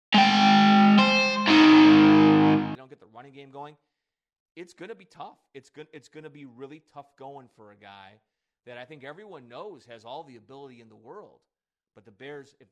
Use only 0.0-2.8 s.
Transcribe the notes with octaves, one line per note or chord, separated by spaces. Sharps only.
G#3 G5
C5
G#2 D#3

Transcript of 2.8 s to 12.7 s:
don't get the running game going, it's going to be tough. It's going it's going to be really tough going for a guy that I think everyone knows has all the ability in the world. But the Bears, if